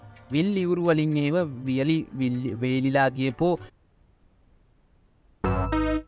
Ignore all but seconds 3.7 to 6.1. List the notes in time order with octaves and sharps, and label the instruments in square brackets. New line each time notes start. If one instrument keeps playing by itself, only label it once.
[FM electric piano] G#1 B4 E6 [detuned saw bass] F#2
[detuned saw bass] D#4